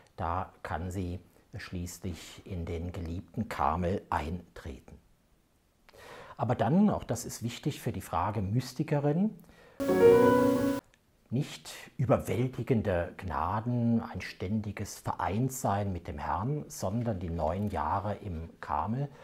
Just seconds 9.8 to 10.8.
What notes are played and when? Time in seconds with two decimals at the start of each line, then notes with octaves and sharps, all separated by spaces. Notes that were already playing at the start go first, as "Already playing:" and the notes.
Already playing: C#4
9.88 F#3 C#5
10.00 A#4
10.06 B2
10.11 B4
10.22 C#4 B4
10.38 C#4
10.56 C#4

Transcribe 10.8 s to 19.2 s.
nicht überwältigende Gnaden, ein ständiges Vereintsein mit dem Herrn, sondern die neun Jahre im Karmel,